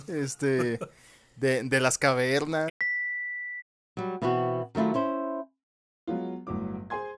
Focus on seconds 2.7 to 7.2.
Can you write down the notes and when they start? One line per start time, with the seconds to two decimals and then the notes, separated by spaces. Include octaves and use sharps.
2.81 B6
3.97 F#3 G3
4.22 B2 E3 B3 C4 F#4
4.75 D#3 F#3 A3 E4 F4
4.94 C#4 E4 C5
6.07 F#3 G#3 B3 F4
6.47 G1 A2 F#3 D6
6.90 G#4 C5 G#5 C6 G#6